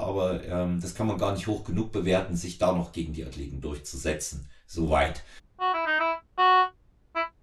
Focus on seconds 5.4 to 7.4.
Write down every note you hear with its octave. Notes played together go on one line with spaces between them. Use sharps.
F#4
E4
D#4
E4
F#4
E4